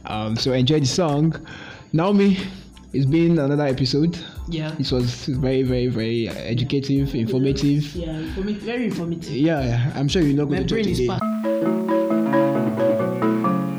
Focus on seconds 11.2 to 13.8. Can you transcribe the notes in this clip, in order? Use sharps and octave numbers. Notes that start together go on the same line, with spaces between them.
A3
E4 C#5
E3
F#3 A3
E4 C#5
E3 A3
C#3
E4 C#5
C#3
B2 A3
A2
B2 E4 C#5
A2
B2 F#3
A3 E4 A4
C#3 F#3